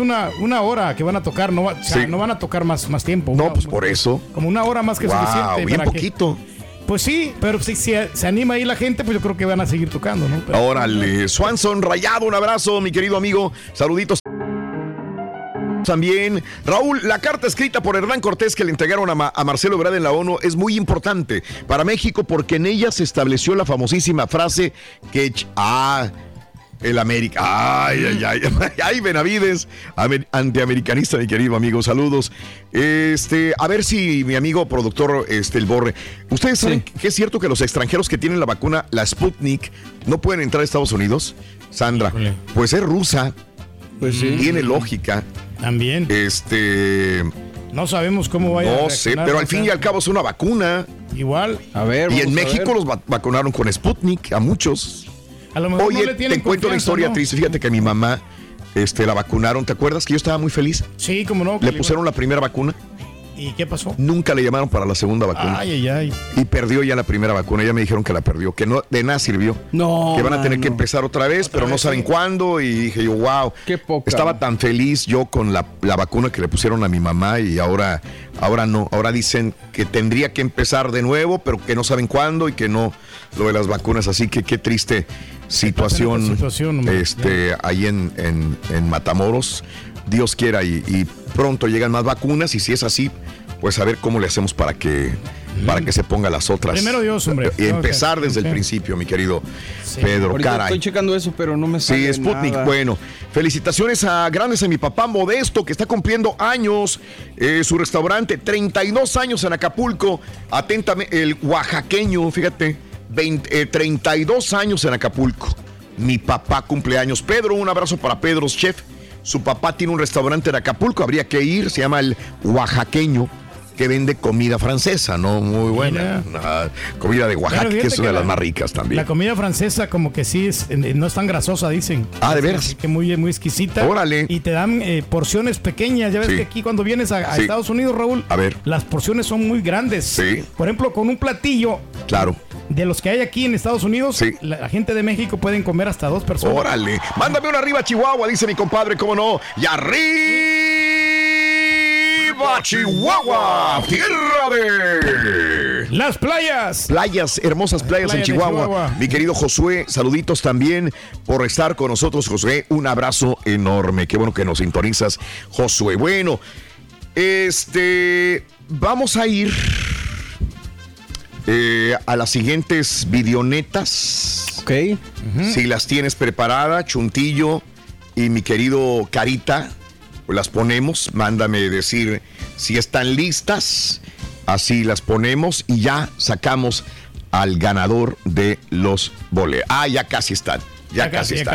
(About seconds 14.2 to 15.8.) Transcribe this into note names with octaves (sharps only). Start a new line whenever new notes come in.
C#2
C#2
D#3
G2
F5
F#5
C#2
G#3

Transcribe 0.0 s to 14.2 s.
una, una hora que van a tocar, no, va- o sea, Sí. no van a tocar más, más tiempo. No, Una- pues por eso. Como una hora más que Wow, suficiente. bien para que- poquito. Pues sí, pero si, se anima ahí la gente, pues yo creo que van a seguir tocando, ¿no? Pero- Órale, Swanson Rayado, un abrazo, mi querido amigo. Saluditos